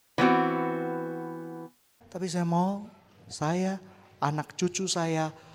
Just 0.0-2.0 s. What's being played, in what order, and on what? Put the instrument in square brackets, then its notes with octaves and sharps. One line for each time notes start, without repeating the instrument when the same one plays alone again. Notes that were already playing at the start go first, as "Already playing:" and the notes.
[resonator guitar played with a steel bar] E3 B3 C4 F#4